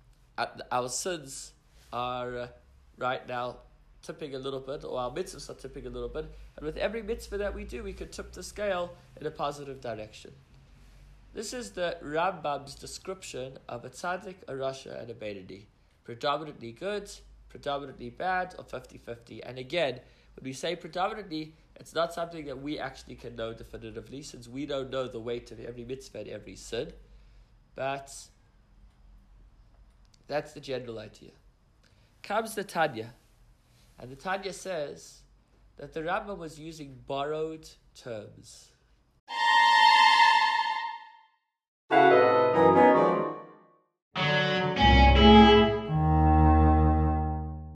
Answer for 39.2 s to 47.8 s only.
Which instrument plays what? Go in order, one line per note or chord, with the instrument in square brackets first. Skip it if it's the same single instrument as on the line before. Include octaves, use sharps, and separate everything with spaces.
[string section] A5 A#5 C6
[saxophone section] C#3 E4 F#4 A4 F5 F#5
A2 C3 A4 B4 D#5
F#2 E3 F#3 D#4 A#4 D#5
F#3 B3 C#4 D#4
D#3 F3 G#3 F#4 D5
[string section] D3 [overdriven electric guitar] F#3
[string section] C2 G2 A#2 [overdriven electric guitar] C#4
[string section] A2 G#4 [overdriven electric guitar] E4
[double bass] D#2 D#3